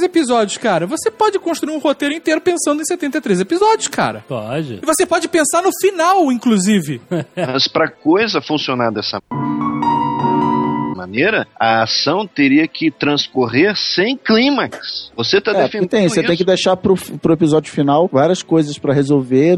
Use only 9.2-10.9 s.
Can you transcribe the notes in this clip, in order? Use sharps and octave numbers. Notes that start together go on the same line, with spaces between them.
D3 A#3 B5
C#6
A#5
B5
D3 F#3 A#3 A#5
B5
B5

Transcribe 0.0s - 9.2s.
episódios, cara. Você pode construir um roteiro inteiro pensando em 73 episódios, cara. Pode. E você pode pensar no final, inclusive. Mas pra coisa funcionar dessa